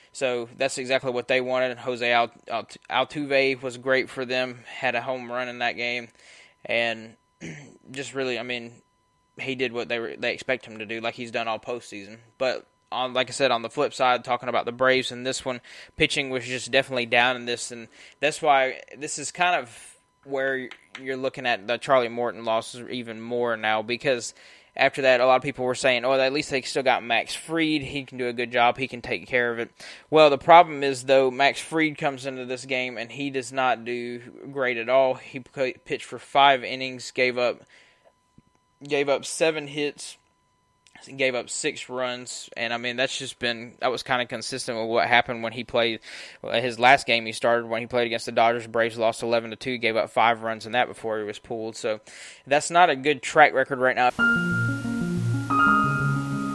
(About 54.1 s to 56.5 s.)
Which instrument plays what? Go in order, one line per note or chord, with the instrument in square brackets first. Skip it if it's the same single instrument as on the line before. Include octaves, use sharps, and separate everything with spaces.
[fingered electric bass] A#3 [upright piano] F6
[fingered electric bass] F3
A#2
C#4
A#3
F3
A#2
C#4
[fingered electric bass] C#4 [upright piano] D#6
[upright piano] F6
[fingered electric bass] G#3 [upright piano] D#6
[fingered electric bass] C#3
C#3
C#4
G#3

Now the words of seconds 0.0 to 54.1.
So that's exactly what they wanted. Jose Altuve was great for them. Had a home run in that game, and just really, I mean, he did what they were they expect him to do, like he's done all postseason. But on, like I said, on the flip side, talking about the Braves and this one, pitching was just definitely down in this, and that's why this is kind of where you're looking at the Charlie Morton losses even more now because after that, a lot of people were saying, "Oh, at least they still got Max Fried. He can do a good job. He can take care of it." Well, the problem is though, Max Fried comes into this game and he does not do great at all. He pitched for five innings, gave up gave up seven hits, gave up six runs, and I mean that's just been that was kind of consistent with what happened when he played his last game. He started when he played against the Dodgers. Braves lost eleven to two, gave up five runs in that before he was pulled. So that's not a good track record right now.